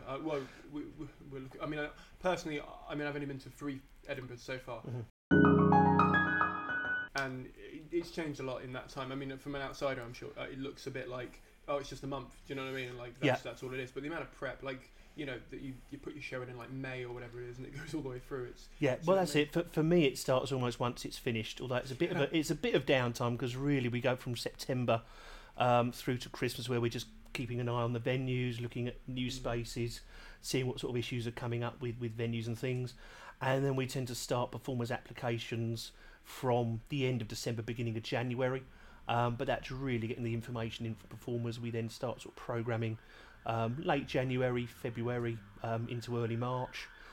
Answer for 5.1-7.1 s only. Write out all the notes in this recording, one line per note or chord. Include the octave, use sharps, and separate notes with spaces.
F#2 D#3 G#3 D#4 F#6
D#6
C#6
G#5
A#5
D#6
G#6
F#6
D#6
F#6
F#6